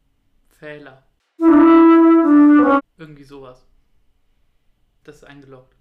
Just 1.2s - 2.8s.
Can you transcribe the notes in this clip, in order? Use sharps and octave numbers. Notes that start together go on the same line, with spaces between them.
E4
D4
E4
D4
B3
C#4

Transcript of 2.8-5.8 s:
Irgendwie sowas. Das ist eingeloggt.